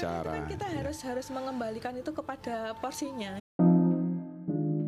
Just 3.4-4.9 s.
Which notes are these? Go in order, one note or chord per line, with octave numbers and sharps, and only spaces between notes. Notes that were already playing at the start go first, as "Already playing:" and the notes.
F3 C4 D#4
D#3 G#3 D4 F4